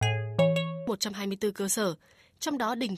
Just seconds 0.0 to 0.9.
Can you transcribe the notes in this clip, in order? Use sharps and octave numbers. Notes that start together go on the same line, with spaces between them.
A2 G#4
E3 C#5
C#5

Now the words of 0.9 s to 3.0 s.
124 cơ sở, trong đó đình